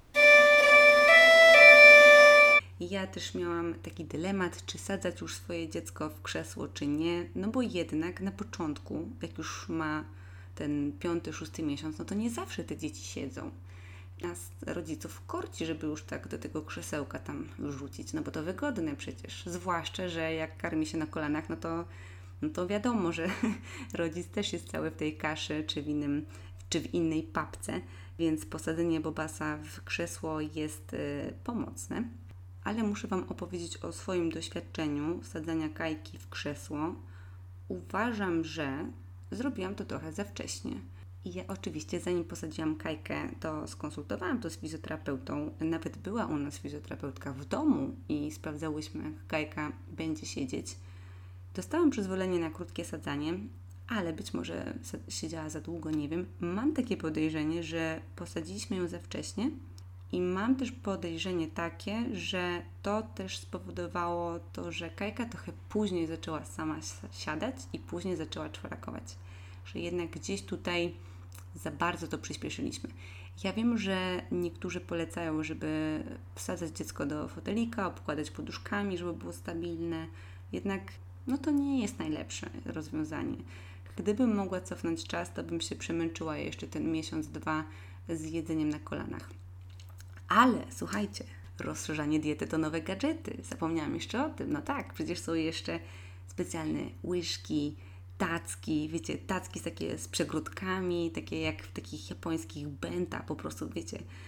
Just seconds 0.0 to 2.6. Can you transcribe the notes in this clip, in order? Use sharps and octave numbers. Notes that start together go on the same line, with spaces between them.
D5
D5
E5
D5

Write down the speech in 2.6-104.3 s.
Ja też miałam taki dylemat, czy sadzać już swoje dziecko w krzesło, czy nie. No bo jednak na początku, jak już ma ten piąty, szósty miesiąc, no to nie zawsze te dzieci siedzą nas rodziców korci, żeby już tak do tego krzesełka tam rzucić, no bo to wygodne przecież. Zwłaszcza, że jak karmi się na kolanach, no to, no to wiadomo, że rodzic też jest cały w tej kaszy czy w, innym, czy w innej papce, więc posadzenie bobasa w krzesło jest y, pomocne. Ale muszę Wam opowiedzieć o swoim doświadczeniu wsadzania kajki w krzesło. Uważam, że zrobiłam to trochę za wcześnie i ja oczywiście, zanim posadziłam Kajkę, to skonsultowałam to z fizjoterapeutą. Nawet była u nas fizjoterapeutka w domu i sprawdzałyśmy, jak Kajka będzie siedzieć. Dostałam przyzwolenie na krótkie sadzanie, ale być może siedziała za długo, nie wiem. Mam takie podejrzenie, że posadziliśmy ją za wcześnie i mam też podejrzenie takie, że to też spowodowało to, że Kajka trochę później zaczęła sama siadać i później zaczęła czworakować. Że jednak gdzieś tutaj za bardzo to przyspieszyliśmy. Ja wiem, że niektórzy polecają, żeby wsadzać dziecko do fotelika, obkładać poduszkami, żeby było stabilne. Jednak no to nie jest najlepsze rozwiązanie. Gdybym mogła cofnąć czas, to bym się przemęczyła jeszcze ten miesiąc, dwa z jedzeniem na kolanach. Ale słuchajcie, rozszerzanie diety to nowe gadżety. Zapomniałam jeszcze o tym. No tak, przecież są jeszcze specjalne łyżki, tacki, wiecie, tacki takie z przegródkami, takie jak w takich japońskich benta, po prostu, wiecie,